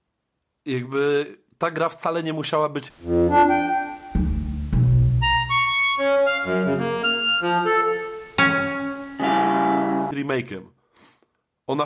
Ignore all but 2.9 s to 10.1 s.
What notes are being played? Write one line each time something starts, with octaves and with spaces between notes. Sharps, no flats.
F2
D4
G5
D2
B1
A#5
C#6
C#4
F5
F#2
C#3
A#3
F6
F3
A4
C#4
C#3 G3 E4 F5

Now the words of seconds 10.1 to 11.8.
remake'iem. Ona